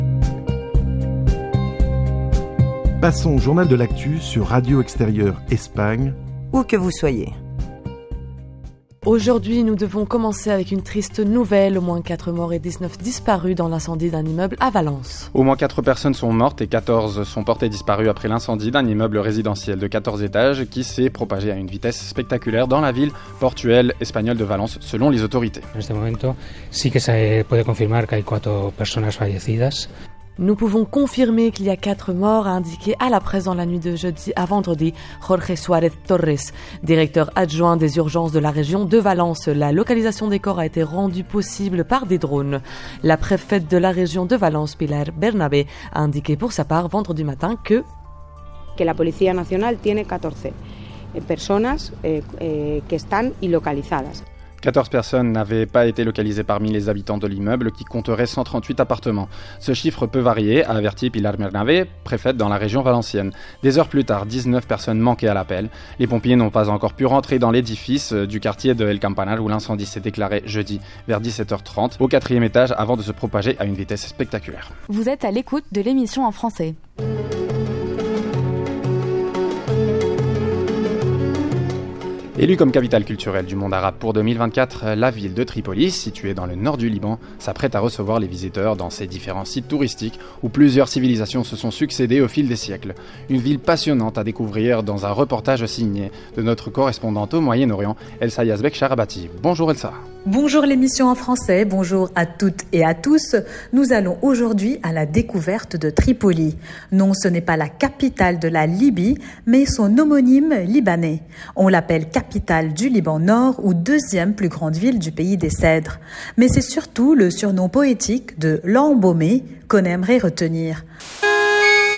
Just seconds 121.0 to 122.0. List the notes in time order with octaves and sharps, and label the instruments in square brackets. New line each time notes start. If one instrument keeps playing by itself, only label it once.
[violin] F4 [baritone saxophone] G#4
[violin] D#6 C#7